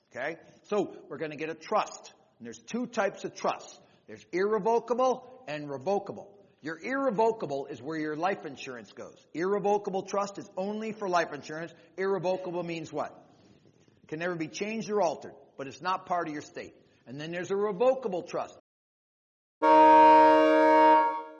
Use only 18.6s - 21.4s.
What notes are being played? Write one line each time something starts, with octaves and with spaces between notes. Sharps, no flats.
D#4 A#4 C#5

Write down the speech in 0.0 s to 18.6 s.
Okay? So we're gonna get a trust. And there's two types of trusts. There's irrevocable and revocable. Your irrevocable is where your life insurance goes. Irrevocable trust is only for life insurance. Irrevocable means what? Can never be changed or altered, but it's not part of your state. And then there's a revocable trust.